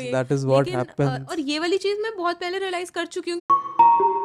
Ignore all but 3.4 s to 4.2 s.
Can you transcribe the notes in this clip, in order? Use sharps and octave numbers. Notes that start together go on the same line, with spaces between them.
C#6
A#5
G4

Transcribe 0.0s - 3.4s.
that is what happens और ये वाली चीज़ मैं बहुत पहले रियलाइज़ कर चुकी हूँ